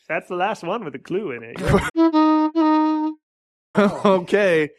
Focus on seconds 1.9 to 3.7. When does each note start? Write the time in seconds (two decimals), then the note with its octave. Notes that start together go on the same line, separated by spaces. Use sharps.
1.95 E4
2.12 D#4
2.54 E4
2.61 D#4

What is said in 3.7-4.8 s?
okay.